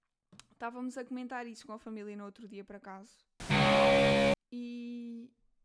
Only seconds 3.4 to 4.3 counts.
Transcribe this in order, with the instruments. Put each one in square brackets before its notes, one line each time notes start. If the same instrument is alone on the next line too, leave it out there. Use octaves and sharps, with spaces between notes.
[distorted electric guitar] C#2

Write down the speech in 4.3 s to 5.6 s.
e